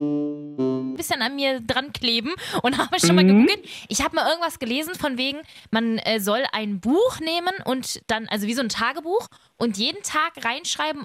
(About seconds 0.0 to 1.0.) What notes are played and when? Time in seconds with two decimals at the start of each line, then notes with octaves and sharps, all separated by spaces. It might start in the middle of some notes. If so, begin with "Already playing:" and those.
Already playing: D3
0.58 C3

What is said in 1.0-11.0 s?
bisschen an mir dran kleben und habe schon mal Mhm. gegoogelt. Ich habe mal irgendwas gelesen von wegen, man äh, soll ein Buch nehmen und dann, also wie so ein Tagebuch und jeden Tag reinschreiben,